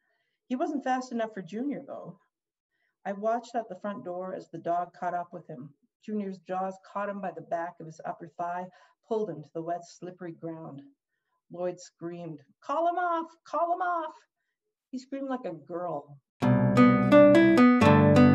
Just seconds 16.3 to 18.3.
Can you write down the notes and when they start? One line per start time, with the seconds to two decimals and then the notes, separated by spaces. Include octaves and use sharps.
16.42 C2 B2
16.77 B3
17.12 D4
17.35 E4
17.57 B3
17.81 G2 D3 A3
18.16 B3